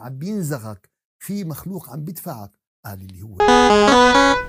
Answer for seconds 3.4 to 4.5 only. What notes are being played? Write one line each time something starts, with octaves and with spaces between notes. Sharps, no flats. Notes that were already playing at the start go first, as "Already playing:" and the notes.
Already playing: G#4
B3
G#3
C#4
B3 B4
C#4